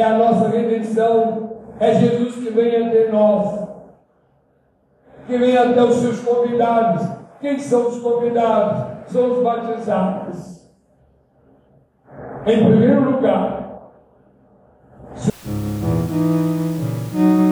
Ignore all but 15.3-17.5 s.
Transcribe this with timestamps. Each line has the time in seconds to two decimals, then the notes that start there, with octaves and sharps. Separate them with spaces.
15.44 C#2 G#2
15.81 E2 A#2
16.10 E3 D#4
16.76 A#2 C#3
17.15 F#3 D#4